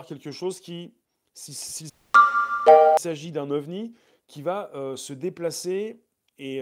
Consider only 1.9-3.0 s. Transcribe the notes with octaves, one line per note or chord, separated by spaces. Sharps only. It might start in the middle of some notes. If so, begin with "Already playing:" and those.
D6 F6
A#4 D#5 G5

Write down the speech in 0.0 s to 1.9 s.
quelque chose qui s'il